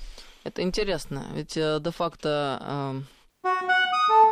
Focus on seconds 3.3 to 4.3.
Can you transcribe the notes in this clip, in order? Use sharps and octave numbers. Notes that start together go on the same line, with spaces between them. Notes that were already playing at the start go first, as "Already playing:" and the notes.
F#4
F#5
D#6
A4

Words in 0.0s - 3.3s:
Это интересно, ведь э, де-факто, э,